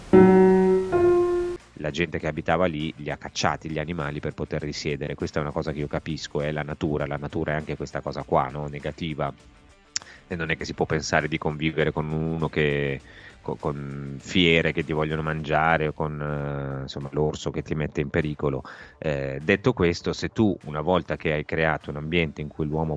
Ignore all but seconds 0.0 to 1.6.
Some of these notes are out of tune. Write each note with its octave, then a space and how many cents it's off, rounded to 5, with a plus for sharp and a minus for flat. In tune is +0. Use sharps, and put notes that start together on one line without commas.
F#3 +25
F4 +15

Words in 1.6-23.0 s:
la gente che abitava lì li ha cacciati gli animali per poter risiedere. Questa è una cosa che io capisco, è la natura. La natura è anche questa cosa qua, no? negativa. E non è che si può pensare di convivere con uno che con, con fiere che ti vogliono mangiare o con eh, insomma, l'orso che ti mette in pericolo. Eh, detto questo, se tu una volta che hai creato un ambiente in cui l'uomo